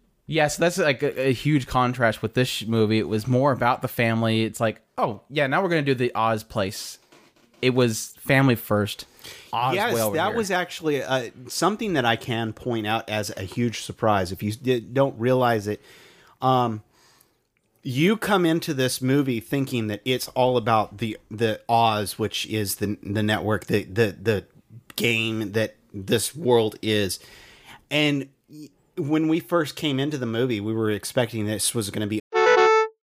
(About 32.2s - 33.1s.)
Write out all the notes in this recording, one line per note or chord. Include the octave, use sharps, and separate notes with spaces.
F#4 A4
B4
F#4 A4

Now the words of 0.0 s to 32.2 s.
Yeah, so that's like a, a huge contrast with this sh- movie. It was more about the family. It's like, oh yeah, now we're gonna do the Oz place. It was family first. Oz yes, that here. was actually uh, something that I can point out as a huge surprise. If you did, don't realize it, um, you come into this movie thinking that it's all about the the Oz, which is the the network, the the the game that this world is, and when we first came into the movie, we were expecting this was going to be